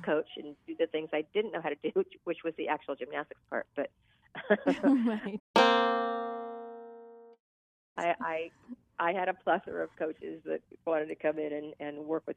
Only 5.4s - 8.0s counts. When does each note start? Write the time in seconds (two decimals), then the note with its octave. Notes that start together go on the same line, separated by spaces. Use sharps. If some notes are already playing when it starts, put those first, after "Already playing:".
5.56 A#3 C4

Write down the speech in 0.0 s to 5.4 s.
coach and do the things I didn't know how to do, which, which was the actual gymnastics part. But Right.